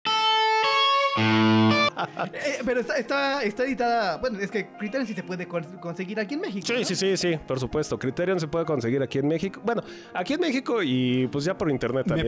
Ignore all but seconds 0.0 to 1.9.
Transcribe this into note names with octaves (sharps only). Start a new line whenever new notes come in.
A4
C#5
A2
D5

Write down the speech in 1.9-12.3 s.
eh, pero está, está, está editada. Bueno, es que Criterion sí se puede con- conseguir aquí en México. Sí, ¿no? sí, sí, sí, por supuesto. Criterion se puede conseguir aquí en México. Bueno, aquí en México y pues ya por internet también.